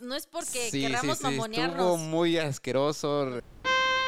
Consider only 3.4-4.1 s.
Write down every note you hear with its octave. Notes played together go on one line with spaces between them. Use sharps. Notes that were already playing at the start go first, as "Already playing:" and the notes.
C5